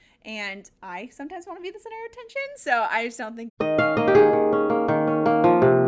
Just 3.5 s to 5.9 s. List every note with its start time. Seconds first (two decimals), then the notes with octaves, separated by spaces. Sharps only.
3.60 D#3 D#5
3.78 C#4 F5
3.97 A#3 D#5
4.08 G4
4.15 D#3 G#4
4.33 D#3
4.53 C#4
4.70 A#3
4.88 D#3
5.07 C#4
5.26 A#3
5.44 F3
5.62 C3